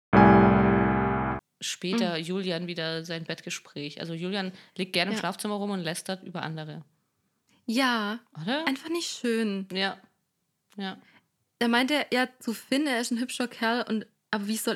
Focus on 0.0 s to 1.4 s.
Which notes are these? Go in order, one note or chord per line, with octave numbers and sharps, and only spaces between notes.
C2 A2 G3 G#5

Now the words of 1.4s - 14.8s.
später Julian wieder sein Bettgespräch. Also Julian liegt gerne im Ja. Schlafzimmer rum und lästert über andere. Ja. Oder? Einfach nicht schön. Ja. Ja. Da meinte er ja zu Finn, er ist ein hübscher Kerl, und aber wie soll